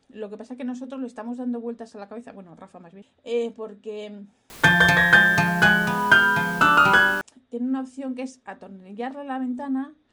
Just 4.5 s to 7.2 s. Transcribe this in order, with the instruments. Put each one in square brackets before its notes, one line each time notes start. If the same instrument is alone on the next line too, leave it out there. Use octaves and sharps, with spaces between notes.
[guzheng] F3 [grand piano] G6 A6
[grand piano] G6 A6
[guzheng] F3
[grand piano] G#6 A#6
[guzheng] G#3 [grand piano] G6 A6
[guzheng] F3
[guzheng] G#3 [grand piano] F#6 G#6
[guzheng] B3
[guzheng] B3 [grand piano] F6 G6
[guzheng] F3
[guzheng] D4 [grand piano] E6 F#6
[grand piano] D#6 F6
[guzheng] G3
[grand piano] F#6 G#6